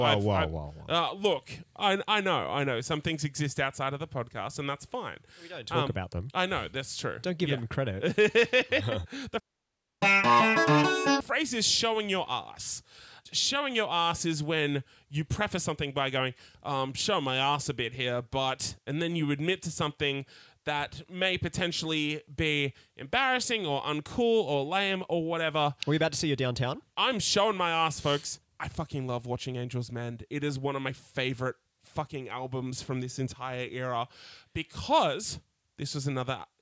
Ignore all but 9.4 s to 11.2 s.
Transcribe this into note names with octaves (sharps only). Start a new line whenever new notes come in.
G3
A#2
A3
E4
D3
F#4
C#4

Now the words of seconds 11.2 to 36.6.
phrase is showing your ass. Showing your ass is when you preface something by going, um, show my ass a bit here, but, and then you admit to something that may potentially be embarrassing or uncool or lame or whatever. Are we about to see you downtown? I'm showing my ass, folks. I fucking love watching Angels Mend. It is one of my favorite fucking albums from this entire era because this was another